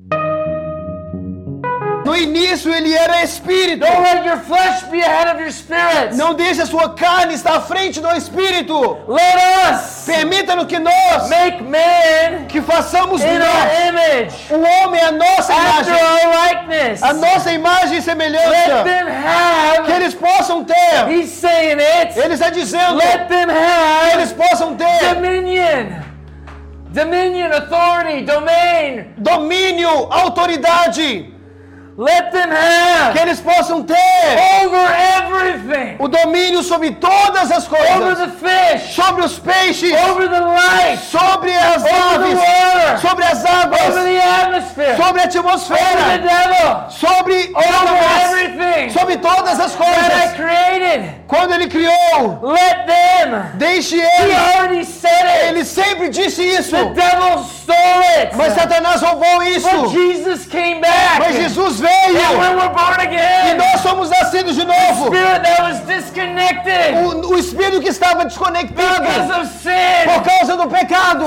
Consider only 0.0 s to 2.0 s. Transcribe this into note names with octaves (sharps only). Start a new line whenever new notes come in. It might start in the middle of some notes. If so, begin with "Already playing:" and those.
Already playing: F#2
D#3 D#5
E2
F#2
F#2
C#3
B4
E3 G#4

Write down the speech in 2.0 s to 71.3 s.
No início ele era espírito. Don't let your flesh be ahead of your spirit. Não deixe a sua carne estar à frente do espírito. Let us Permita-no que nós make man que façamos in our nós. image, O homem é a nossa after imagem. our likeness. A nossa imagem e Let semelhança. them Que have. eles possam ter. He's saying it. Ele está dizendo Let them que eles possam ter dominion, dominion, authority, domain. domínio, autoridade. Let them have Que eles possam ter over everything, o domínio sobre todas as over coisas. the fish, Sobre os peixes. over the light, Sobre as over the aves. water, Sobre as over águas. the atmosphere, Sobre a over the atmosfera. devil, Sobre over everything Sobre todas as that I coisas. created. Quando ele criou, Let them. deixe He ele. already said it. Ele sempre disse isso. The devil stole it. Mas Satanás roubou But isso. Jesus came back. Mas Jesus And veio. when we're born E again, nós somos nascidos de novo. spirit that was disconnected O, o espírito que estava because desconectado of sin, por causa do pecado.